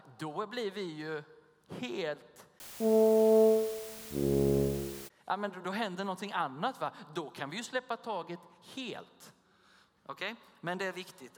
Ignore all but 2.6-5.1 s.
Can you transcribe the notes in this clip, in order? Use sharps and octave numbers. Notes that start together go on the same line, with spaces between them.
A3
C#2